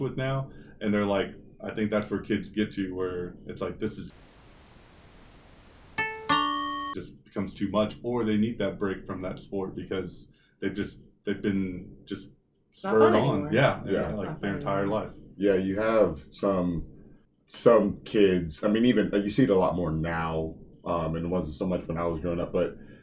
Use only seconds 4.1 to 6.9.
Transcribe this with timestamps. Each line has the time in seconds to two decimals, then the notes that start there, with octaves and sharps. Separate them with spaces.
5.98 A4
6.29 D4 A#5 C#6 A#6 G7